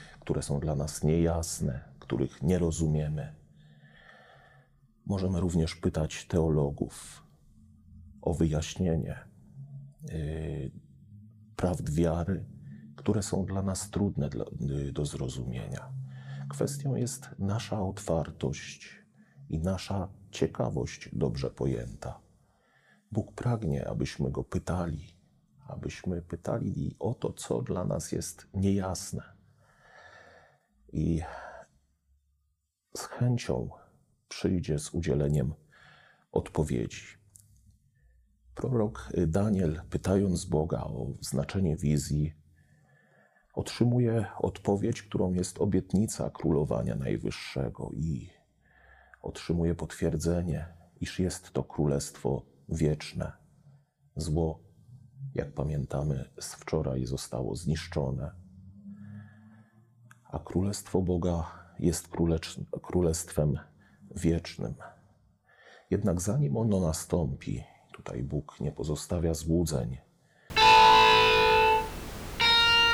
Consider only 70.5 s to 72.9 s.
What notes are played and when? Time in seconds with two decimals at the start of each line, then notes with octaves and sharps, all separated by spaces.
70.57 A4 B4
72.41 A#4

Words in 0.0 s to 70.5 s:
które są dla nas niejasne, których nie rozumiemy. Możemy również pytać teologów o wyjaśnienie yy, prawd wiary, które są dla nas trudne do zrozumienia. Kwestią jest nasza otwartość i nasza ciekawość dobrze pojęta. Bóg pragnie, abyśmy go pytali, abyśmy pytali o to, co dla nas jest niejasne. I z chęcią przyjdzie z udzieleniem odpowiedzi. Prorok Daniel, pytając Boga o znaczenie wizji, otrzymuje odpowiedź, którą jest obietnica królowania Najwyższego i otrzymuje potwierdzenie, iż jest to królestwo wieczne. Zło, jak pamiętamy z wczoraj, zostało zniszczone, a królestwo Boga jest królestwem wiecznym. Jednak zanim ono nastąpi, tutaj Bóg nie pozostawia złudzeń,